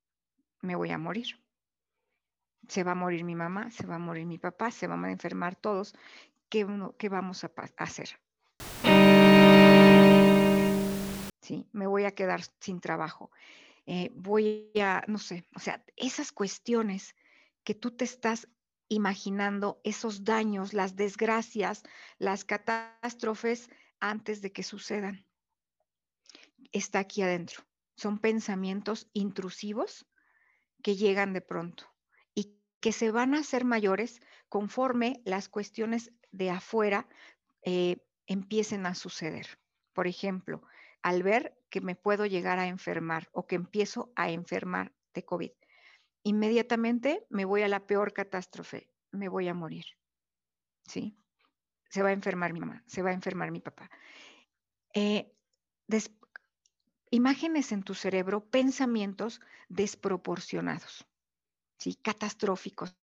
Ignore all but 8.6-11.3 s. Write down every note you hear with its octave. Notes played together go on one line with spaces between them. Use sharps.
D3 G3 D#4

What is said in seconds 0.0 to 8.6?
Me voy a morir. Se va a morir mi mamá, se va a morir mi papá, se van a enfermar todos. ¿Qué, qué vamos a hacer?